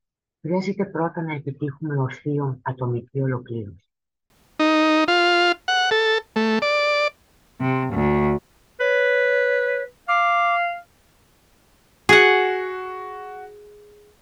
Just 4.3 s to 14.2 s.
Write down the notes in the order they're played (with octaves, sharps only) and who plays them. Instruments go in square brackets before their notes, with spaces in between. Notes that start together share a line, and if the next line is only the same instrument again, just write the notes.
[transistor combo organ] D#4
F4
F#5
A4
A3
D5
[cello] C3
D2
[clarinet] B4 [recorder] C#5
[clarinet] F5 [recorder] D6
[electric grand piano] F#4 [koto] G#4 F#5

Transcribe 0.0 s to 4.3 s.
χρειάζεται πρώτα να επιτύχουμε ορθίων ατομική ολοκλήρωση.